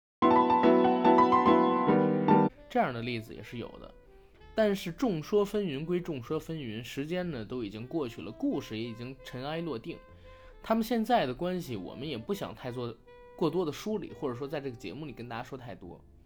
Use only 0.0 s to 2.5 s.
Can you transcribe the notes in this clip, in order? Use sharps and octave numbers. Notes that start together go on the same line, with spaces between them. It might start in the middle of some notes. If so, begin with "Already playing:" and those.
F#3 B3 E4 C6
A5
B5
A5
F#3 B3 E4 E5
F#5
F#3 B3 E4 A5
B5
C6
F#3 B3 E4 C6
D#3 G3 B3
D#3 G3 B3 A5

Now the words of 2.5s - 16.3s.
这样的例子也是有的。但是众说纷纭归众说纷纭，时间呢都已经过去了，故事也已经尘埃落定。他们现在的关系，我们也不想太做过多的梳理，或者说在这个节目里跟大家说太多，